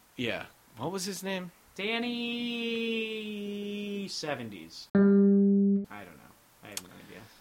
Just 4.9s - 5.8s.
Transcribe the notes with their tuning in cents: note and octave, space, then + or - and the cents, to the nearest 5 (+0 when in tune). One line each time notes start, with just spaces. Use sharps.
G3 +25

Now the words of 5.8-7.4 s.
I don't know. I have no idea.